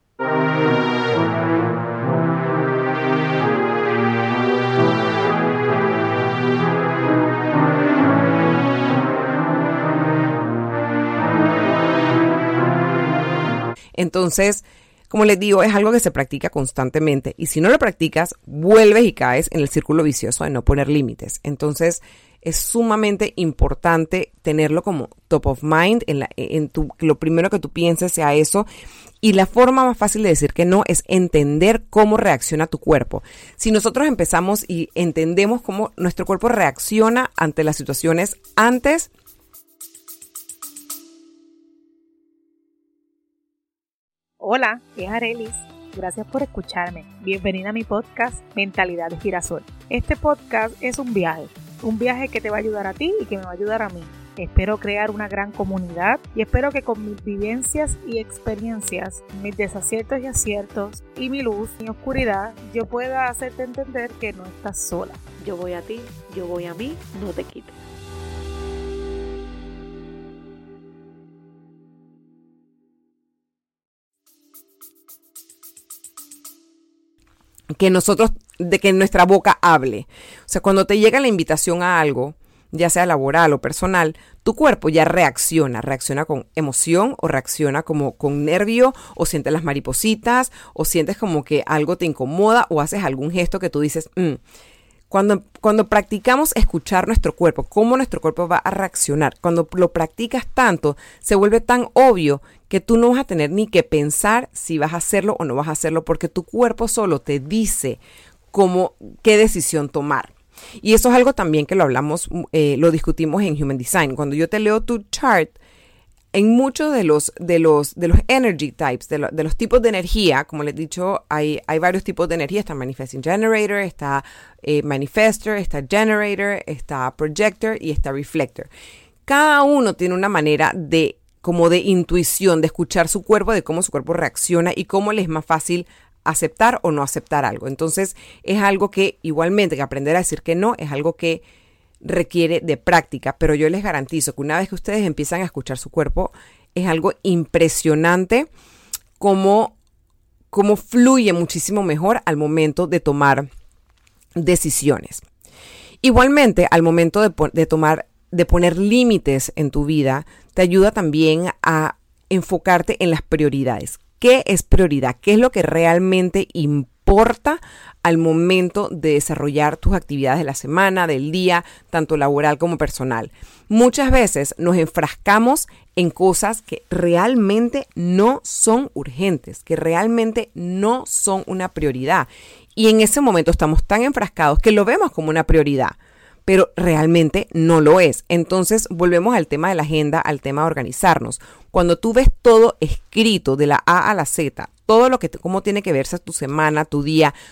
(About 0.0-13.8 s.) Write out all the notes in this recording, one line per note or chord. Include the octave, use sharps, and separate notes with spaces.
C3 D#3 A#4
B2
A2 E3
A#2
C3 E3
C3 D#3 G4
C3 D#3 G4
A#2 G#4
A#2 G4
B2
A2 E3 G4
B2 G#4
A2 E3 G4
B2
C3 E3 G#4
B2 D#4
C3 D#3 D4
A2 E3 C#4
B2
C3 D#3 C4
C3 E3 D4
C3 D#3 D#4
A#2
A#2 D4
A2 E3 D#4
C3 E3
B2 E4
C3 E3 F4
C3 D#3
A#2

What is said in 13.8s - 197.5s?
Entonces, como les digo, es algo que se practica constantemente y si no lo practicas, vuelves y caes en el círculo vicioso de no poner límites. Entonces, es sumamente importante tenerlo como top of mind, en, tu, lo primero que tú pienses sea eso. Y la forma más fácil de decir que no es entender cómo reacciona tu cuerpo. Si nosotros empezamos y entendemos cómo nuestro cuerpo reacciona ante las situaciones antes Hola, es Arelis. Gracias por escucharme. Bienvenida a mi podcast Mentalidad de Girasol. Este podcast es un viaje, un viaje que te va a ayudar a ti y que me va a ayudar a mí. Espero crear una gran comunidad y espero que con mis vivencias y experiencias, mis desaciertos y aciertos y mi luz, mi oscuridad, yo pueda hacerte entender que no estás sola. Yo voy a ti, yo voy a mí, no te quites. que nosotros, de que nuestra boca hable. O sea, cuando te llega la invitación a algo, ya sea laboral o personal, tu cuerpo ya reacciona, reacciona con emoción o reacciona como con nervio o sientes las maripositas o sientes como que algo te incomoda o haces algún gesto que tú dices, mm, cuando, cuando practicamos escuchar nuestro cuerpo, cómo nuestro cuerpo va a reaccionar, cuando lo practicas tanto, se vuelve tan obvio que tú no vas a tener ni que pensar si vas a hacerlo o no vas a hacerlo, porque tu cuerpo solo te dice cómo, qué decisión tomar. Y eso es algo también que lo hablamos, eh, lo discutimos en Human Design. Cuando yo te leo tu chart, en muchos de los, de los, de los energy types, de, los tipos de energía, como les he dicho, hay, hay varios tipos de energía. Está Manifesting Generator, está eh, Manifester, está Generator, está Projector y está Reflector. Cada uno tiene una manera de como de intuición, de escuchar su cuerpo, de cómo su cuerpo reacciona y cómo le es más fácil aceptar o no aceptar algo. Entonces es algo que igualmente que aprender a decir que no es algo que requiere de práctica, pero yo les garantizo que una vez que ustedes empiezan a escuchar su cuerpo, es algo impresionante cómo, cómo fluye muchísimo mejor al momento de tomar decisiones. Igualmente, al momento de, de tomar, de poner límites en tu vida, te ayuda también a enfocarte en las prioridades. ¿Qué es prioridad? ¿Qué es lo que realmente importa? al momento de desarrollar tus actividades de la semana, del día, tanto laboral como personal. Muchas veces nos enfrascamos en cosas que realmente no son urgentes, que realmente no son una prioridad. Y en ese momento estamos tan enfrascados que lo vemos como una prioridad pero realmente no lo es. Entonces volvemos al tema de la agenda, al tema de organizarnos. Cuando tú ves todo escrito de la A a la Z, todo lo que, cómo tiene que verse tu semana, tu día,